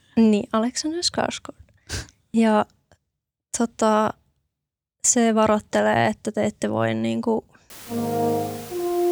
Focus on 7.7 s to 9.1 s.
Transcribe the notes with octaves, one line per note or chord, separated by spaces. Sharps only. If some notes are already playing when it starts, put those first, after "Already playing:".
G#2 D#3 A#3
F4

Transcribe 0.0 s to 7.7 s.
Niin, Alexander Skarsgård. Ja tota, se varoittelee, että te ette voi niinku